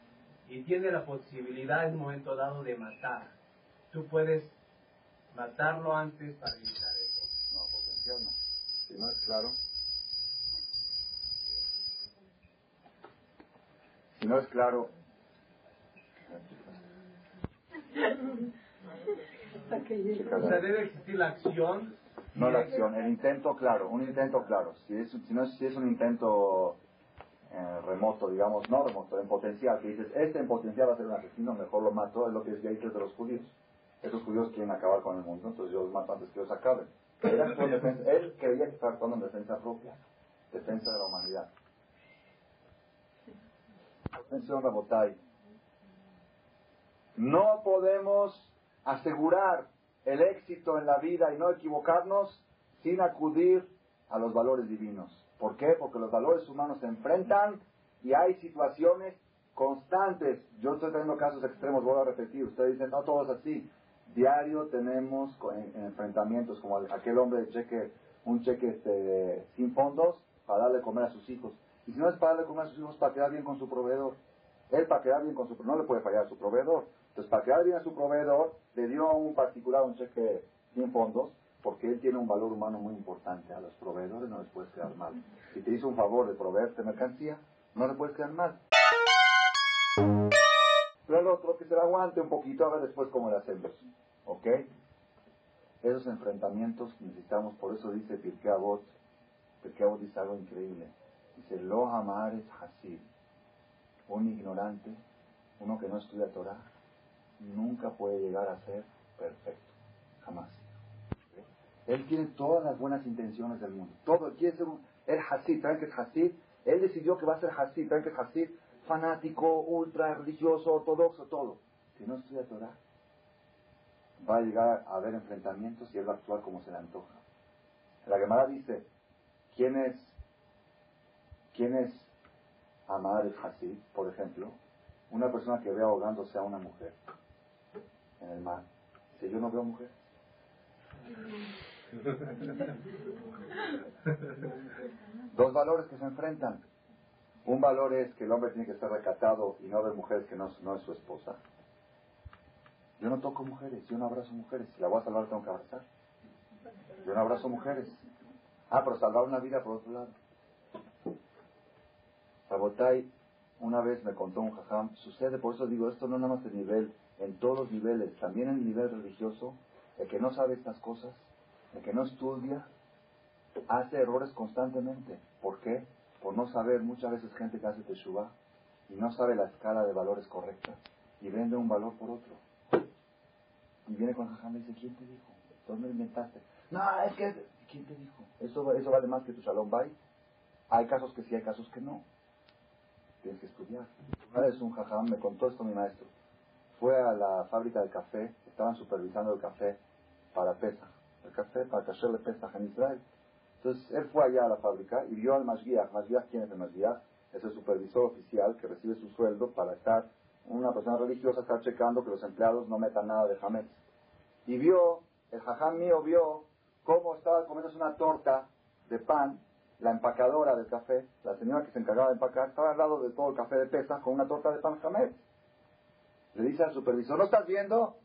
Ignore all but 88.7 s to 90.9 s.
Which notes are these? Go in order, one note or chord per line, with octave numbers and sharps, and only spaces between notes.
D#5 E5 F#5 A5 F6
A#4
F#5 C6 G6
C#6 G#6
G#2
D5 D#5 A#6